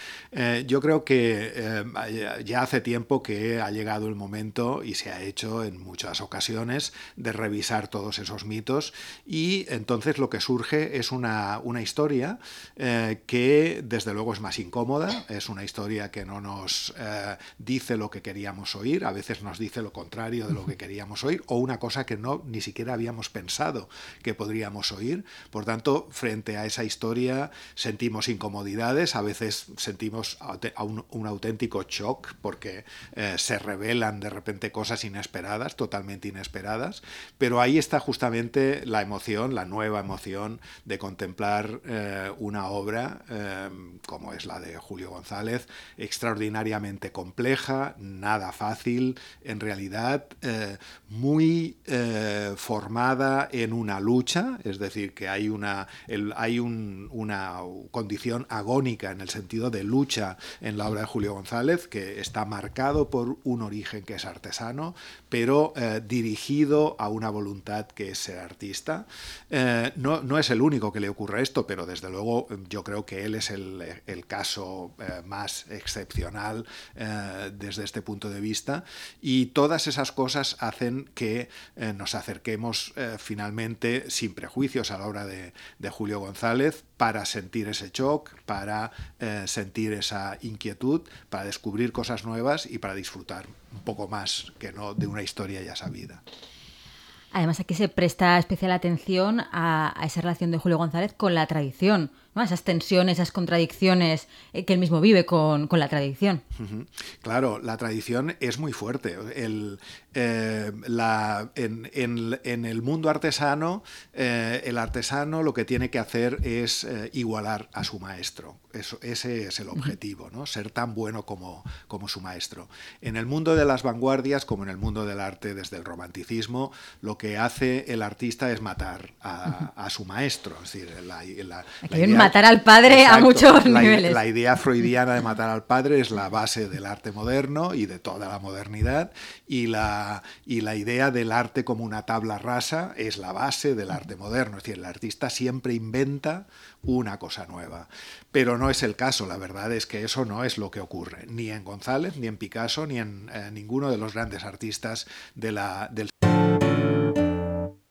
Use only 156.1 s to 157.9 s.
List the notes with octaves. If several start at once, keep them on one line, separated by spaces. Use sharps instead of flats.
A2 D3 F3 A3 C5
A2 D3 E3 C#4 F4
F2 D4